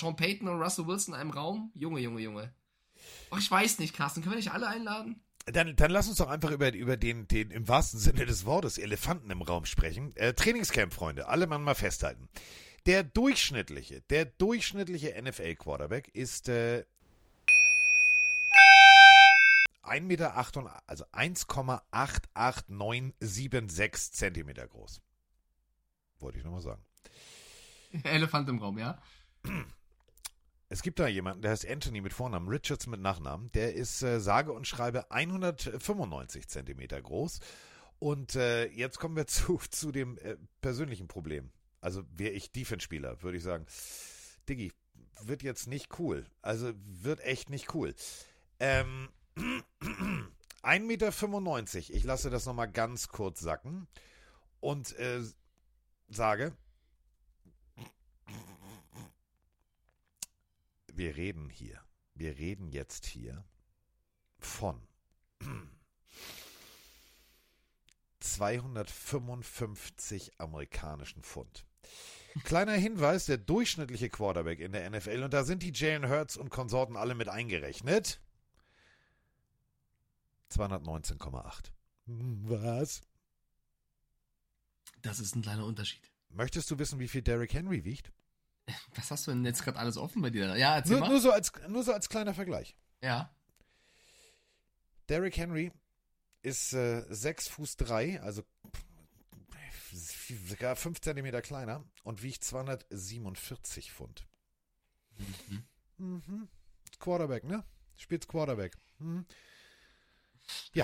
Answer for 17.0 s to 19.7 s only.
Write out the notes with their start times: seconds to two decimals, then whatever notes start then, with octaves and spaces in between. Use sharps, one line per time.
17.48 D#7
18.54 G5 G6 C#7 E7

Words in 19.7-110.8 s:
1,8 Meter, also 1,88976 Zentimeter groß. Wollte ich nochmal sagen. Elefant im Raum, ja? Es gibt da jemanden, der heißt Anthony mit Vornamen, Richards mit Nachnamen. Der ist äh, sage und schreibe 195 Zentimeter groß. Und äh, jetzt kommen wir zu, zu dem äh, persönlichen Problem. Also wäre ich Defense-Spieler, würde ich sagen, Diggi, wird jetzt nicht cool. Also wird echt nicht cool. Ähm, 1,95 Meter, ich lasse das nochmal ganz kurz sacken und äh, sage, wir reden hier, wir reden jetzt hier von 255 amerikanischen Pfund. Kleiner Hinweis, der durchschnittliche Quarterback in der NFL, und da sind die Jalen Hurts und Konsorten alle mit eingerechnet, 219,8. Was? Das ist ein kleiner Unterschied. Möchtest du wissen, wie viel Derrick Henry wiegt? Was hast du denn jetzt gerade alles offen bei dir? Ja, erzähl Nur, mal. nur, so als, nur so als kleiner Vergleich. Ja. Derrick Henry ist äh, 6 Fuß 3, also sogar 5 Zentimeter kleiner und wiegt 247 Pfund. Mhm. Quarterback, ne? Spielt Quarterback. Mhm. Ja.